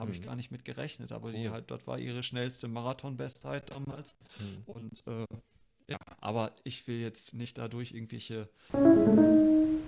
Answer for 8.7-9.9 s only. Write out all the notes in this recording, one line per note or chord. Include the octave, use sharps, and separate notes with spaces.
C#4
E4
G#3
A3
D#4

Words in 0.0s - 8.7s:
Habe mhm. ich gar nicht mit gerechnet, aber cool. die halt, das war ihre schnellste Marathon-Bestzeit damals. Mhm. Und äh, ja, aber ich will jetzt nicht dadurch irgendwelche